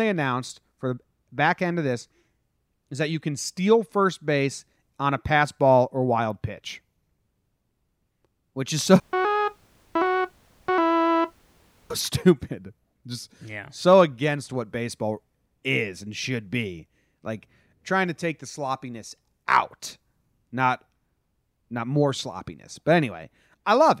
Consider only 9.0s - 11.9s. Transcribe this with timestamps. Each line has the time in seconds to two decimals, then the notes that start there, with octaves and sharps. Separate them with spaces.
9.13 F#4
9.24 G#4
9.95 E4
10.01 F#4
10.68 F#4
10.78 E4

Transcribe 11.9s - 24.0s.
stupid. Just Yeah. so against what baseball is and should be. Like trying to take the sloppiness out, not not more sloppiness. But anyway, I love